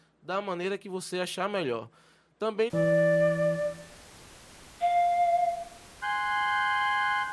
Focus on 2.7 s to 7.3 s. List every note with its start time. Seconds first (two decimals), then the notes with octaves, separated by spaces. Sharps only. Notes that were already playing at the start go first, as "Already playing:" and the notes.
2.73 E3 D5
4.81 F5
6.02 G#5 C6 F#6 G6